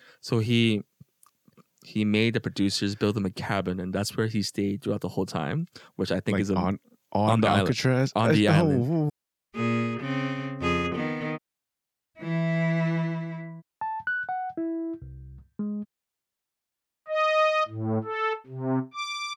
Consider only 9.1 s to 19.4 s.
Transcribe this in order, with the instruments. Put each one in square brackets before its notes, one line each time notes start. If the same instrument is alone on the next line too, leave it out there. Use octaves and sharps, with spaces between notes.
[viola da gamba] A#2 G#4
C#3 C4
F2 G#4
D#3 B3
[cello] E3 E4
[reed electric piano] A5
F#6
F#5
E4
C2
G#3
[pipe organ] D#5
A2
A4
C3
D6